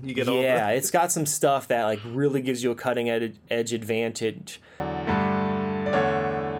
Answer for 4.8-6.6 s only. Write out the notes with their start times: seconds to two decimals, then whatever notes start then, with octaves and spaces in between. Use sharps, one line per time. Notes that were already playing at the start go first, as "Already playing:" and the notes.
Already playing: E2 D3 F#3 D5
5.07 G2 D3 A3
5.86 D5
5.93 E2 D3 A3 C#5